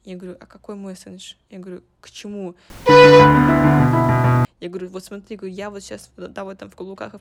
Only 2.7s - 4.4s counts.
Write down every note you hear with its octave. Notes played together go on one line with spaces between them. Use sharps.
D3 B4
D3
D2
B3
E4
D3
B2
E4
B2
B2